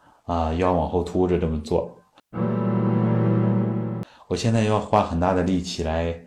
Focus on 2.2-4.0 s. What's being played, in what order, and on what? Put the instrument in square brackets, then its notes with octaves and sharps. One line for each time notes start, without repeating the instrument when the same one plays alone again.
[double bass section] A#2 E3 F#3 G3 A3